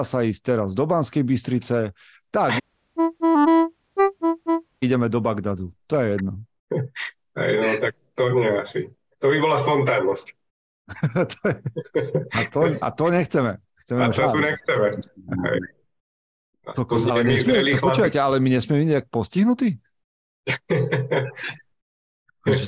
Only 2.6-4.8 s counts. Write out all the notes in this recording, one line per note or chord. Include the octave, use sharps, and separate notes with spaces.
E4
E4
D4
E4
G4
E4
E4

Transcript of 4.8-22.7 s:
ideme do Bagdadu. To je jedno. Aj, no, tak to nie asi. To by bola spontánnosť. a, to, a to nechceme. Chceme a to tu nechceme. Aj. Kokos, ale, nesmie, počujete, ale my nesmieme nejak postihnutí? že